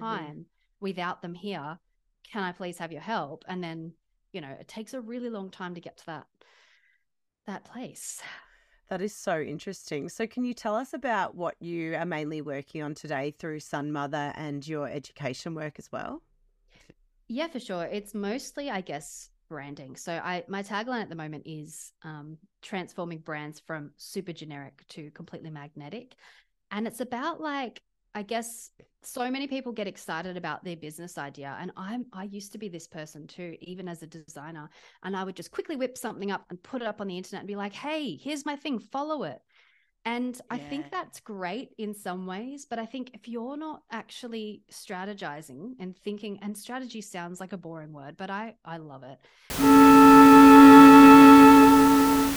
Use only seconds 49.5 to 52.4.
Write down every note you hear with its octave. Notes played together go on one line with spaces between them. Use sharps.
C#4 A4